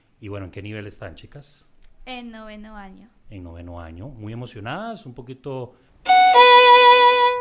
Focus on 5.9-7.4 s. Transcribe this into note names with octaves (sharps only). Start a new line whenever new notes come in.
F#5
B4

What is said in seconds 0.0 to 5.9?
Y bueno, ¿en qué nivel están, chicas? En noveno año. En noveno año. Muy emocionadas, un poquito